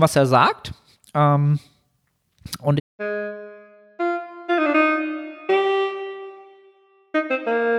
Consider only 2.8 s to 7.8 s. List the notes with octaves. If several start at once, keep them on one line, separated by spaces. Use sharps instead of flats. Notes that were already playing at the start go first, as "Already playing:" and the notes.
G#3
F4
F4
D#4
D4
D#4
G4
D#4
C4
A#3